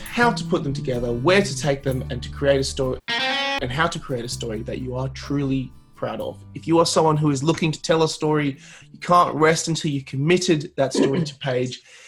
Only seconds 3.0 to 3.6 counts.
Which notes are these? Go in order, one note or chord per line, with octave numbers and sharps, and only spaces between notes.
A#3
C4
C#4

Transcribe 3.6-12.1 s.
and how to create a story that you are truly proud of. If you are someone who is looking to tell a story, you can't rest until you've committed that story to page,